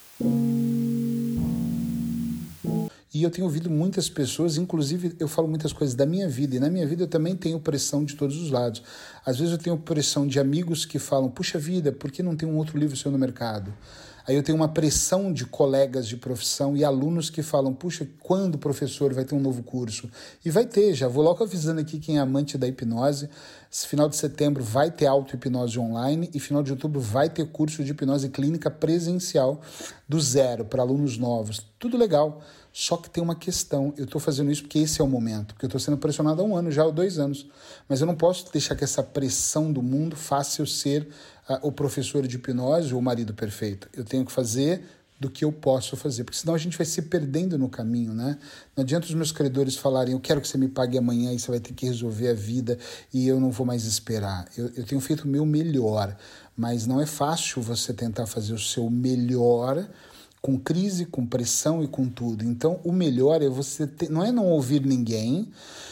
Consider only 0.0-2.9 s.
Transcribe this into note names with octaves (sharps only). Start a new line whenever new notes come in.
C#3 A#3
E2 D#3 F3
E3 A3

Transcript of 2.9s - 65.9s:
E eu tenho ouvido muitas pessoas, inclusive eu falo muitas coisas da minha vida, e na minha vida eu também tenho pressão de todos os lados. Às vezes eu tenho pressão de amigos que falam: puxa vida, por que não tem um outro livro seu no mercado? Aí eu tenho uma pressão de colegas de profissão e alunos que falam: puxa, quando professor vai ter um novo curso? E vai ter, já vou logo avisando aqui quem é amante da hipnose. Esse final de setembro vai ter auto-hipnose online e final de outubro vai ter curso de hipnose clínica presencial do zero para alunos novos. Tudo legal. Só que tem uma questão, eu estou fazendo isso porque esse é o momento, porque eu estou sendo pressionado há um ano, já há dois anos. Mas eu não posso deixar que essa pressão do mundo faça eu ser uh, o professor de hipnose ou o marido perfeito. Eu tenho que fazer do que eu posso fazer, porque senão a gente vai se perdendo no caminho, né? Não adianta os meus credores falarem, eu quero que você me pague amanhã e você vai ter que resolver a vida e eu não vou mais esperar. Eu, eu tenho feito o meu melhor, mas não é fácil você tentar fazer o seu melhor com crise, com pressão e com tudo. Então, o melhor é você ter, não é não ouvir ninguém,